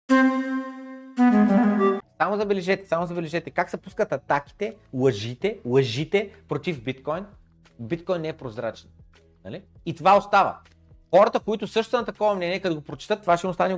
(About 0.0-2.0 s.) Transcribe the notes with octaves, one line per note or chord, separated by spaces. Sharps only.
C4
B3
G#3
G3
B3
G#3
G4